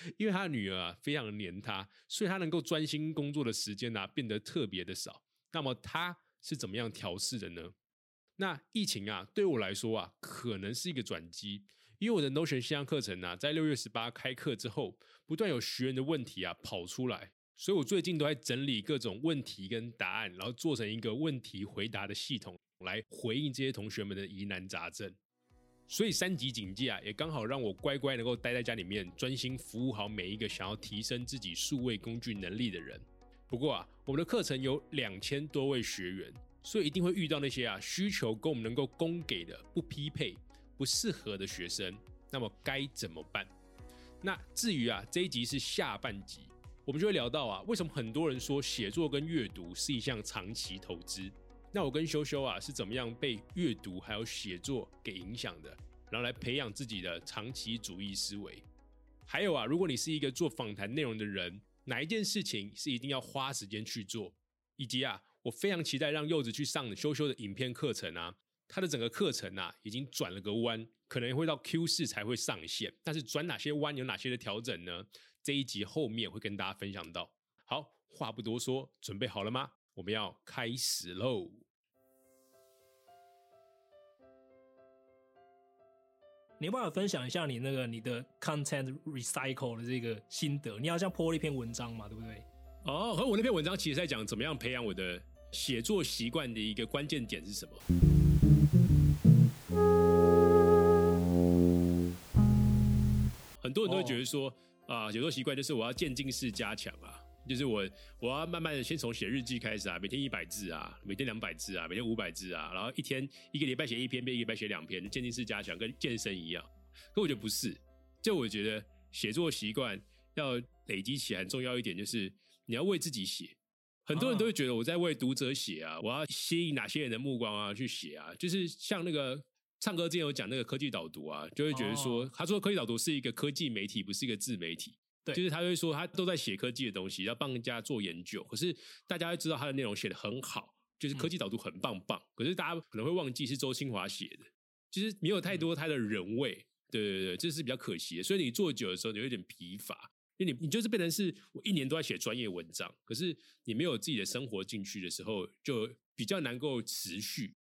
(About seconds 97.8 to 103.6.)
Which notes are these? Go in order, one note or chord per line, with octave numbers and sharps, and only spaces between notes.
F2
G#1 D2 D3 F3
C#2 D3 D#3 G#3
B2 F3
A1 E2 D3
B2 D#3 E3 A3
F2 G#4
D1 B2 G#3